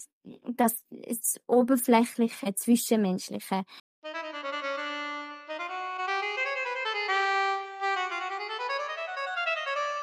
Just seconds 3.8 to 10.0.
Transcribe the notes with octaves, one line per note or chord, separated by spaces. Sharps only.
D#4
E4
D#4
D4
C#4
D4
C#4
D4
D#4
F4
F#4
F#4
G4
G#4
C5
C#5
C5
B4
C5
A4
G#4
G4
G4
F#4
F4
F#4
G4
G#4
A4
B4
C#5
D5
D#5
E5
F#5
C#5
F#5
F5
E5
D#5
C#5
D5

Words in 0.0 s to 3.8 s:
das, das Oberflächliche, Zwischenmenschliche